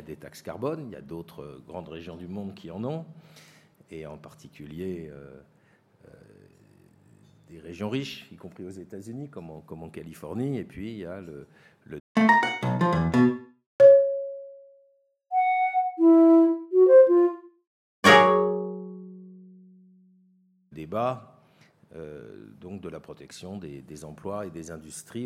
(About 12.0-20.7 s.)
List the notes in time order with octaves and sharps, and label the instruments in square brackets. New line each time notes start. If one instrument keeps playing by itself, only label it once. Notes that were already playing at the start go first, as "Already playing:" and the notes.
[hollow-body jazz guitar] A3
A#5
F#5
B1
F3
E2
B2
[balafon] C#5
[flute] F#5
E4
F#4
C5
F4
[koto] F#3 G#4 A#4 C#5 D5